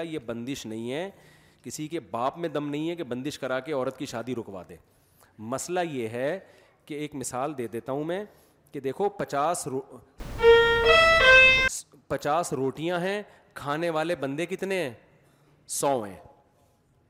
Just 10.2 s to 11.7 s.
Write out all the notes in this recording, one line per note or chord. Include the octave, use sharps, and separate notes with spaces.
A#4
E5
C5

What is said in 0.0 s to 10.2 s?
یہ بندش نہیں ہے کسی کے باپ میں دم نہیں ہے کہ بندش کرا کے عورت کی شادی رکوا دے مسئلہ یہ ہے کہ ایک مثال دے دیتا ہوں میں کہ دیکھو پچاس رو